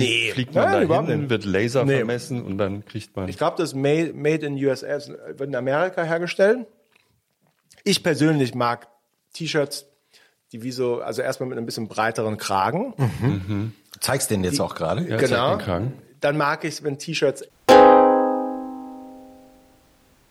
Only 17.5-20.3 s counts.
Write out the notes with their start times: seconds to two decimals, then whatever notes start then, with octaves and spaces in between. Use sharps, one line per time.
17.69 C4 D#4 G#4 B4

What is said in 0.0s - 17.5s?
Nee. fliegt man Nein, da überhaupt hin, nicht. wird Laser Nee. vermessen und dann kriegt man. Ich glaube, das made, made in USA wird in Amerika hergestellt. Ich persönlich mag T-Shirts, die wie so, also erstmal mit einem bisschen breiteren Kragen. Du zeigst den jetzt auch gerade. Ja, zeig genau. den Kragen. Dann mag ich, wenn T-Shirts